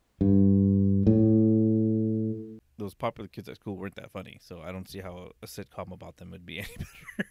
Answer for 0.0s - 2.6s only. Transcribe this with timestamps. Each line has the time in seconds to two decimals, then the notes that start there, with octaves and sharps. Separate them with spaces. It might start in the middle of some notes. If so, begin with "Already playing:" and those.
0.21 G2
1.07 A2